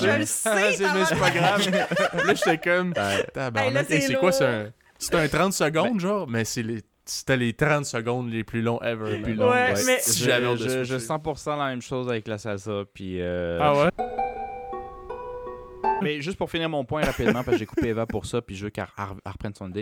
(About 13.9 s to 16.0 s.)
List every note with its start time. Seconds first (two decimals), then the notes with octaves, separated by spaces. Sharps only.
13.99 B4 F#5
14.18 G5
14.36 B4
14.72 F#4
15.09 B4 B5
15.46 F#4
15.83 G4 A5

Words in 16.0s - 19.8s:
Mais juste pour finir mon point rapidement, parce que j'ai coupé Eva pour ça, puis je veux qu'elle elle- elle reprenne son idée.